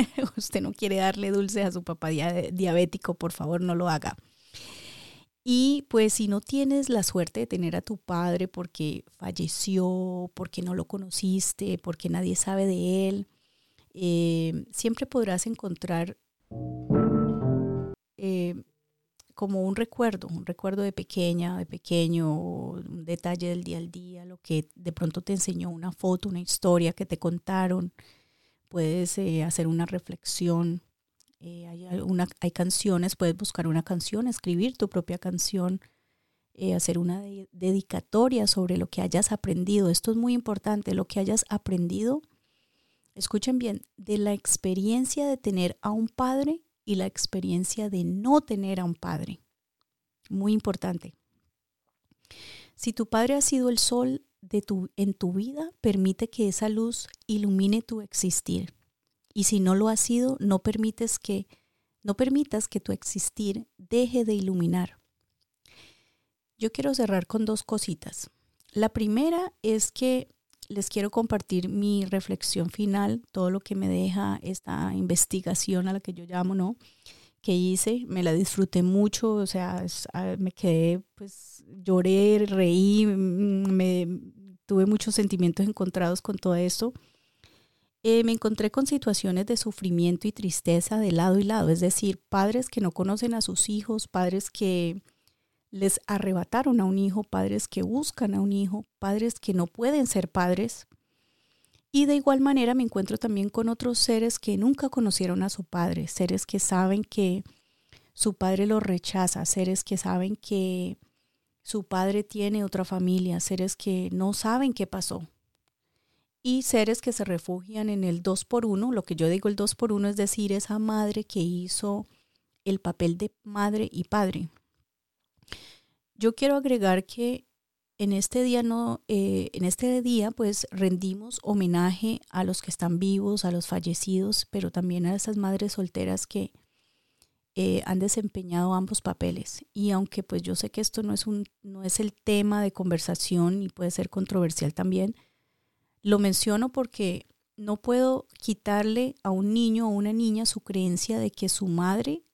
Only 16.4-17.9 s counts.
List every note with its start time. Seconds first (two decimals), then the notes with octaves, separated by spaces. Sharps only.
16.51 B1
16.90 G1 A#2 D3 A3 A4 E6
17.41 F1 C3